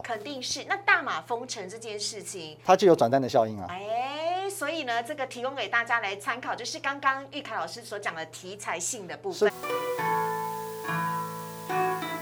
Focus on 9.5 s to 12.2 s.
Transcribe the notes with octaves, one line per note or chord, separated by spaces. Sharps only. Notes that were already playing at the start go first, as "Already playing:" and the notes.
Already playing: E2 B2
D5
B4
A2 E3 A4
A2 E3
A2 E3 F#4
E4